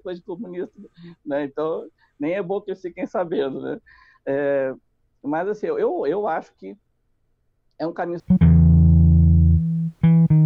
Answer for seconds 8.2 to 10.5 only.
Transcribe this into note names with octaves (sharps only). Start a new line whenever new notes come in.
F#3
E2 C#3 E3
E3
D#3